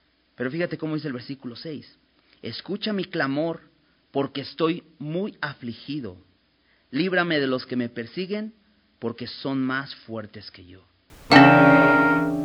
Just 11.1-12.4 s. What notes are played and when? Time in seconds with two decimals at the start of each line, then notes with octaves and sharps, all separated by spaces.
11.32 C#3 E3 C#4 D4 A#4 E5 F5 G5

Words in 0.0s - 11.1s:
Pero fíjate cómo dice el versículo 6. Escucha mi clamor porque estoy muy afligido. Líbrame de los que me persiguen porque son más fuertes que yo.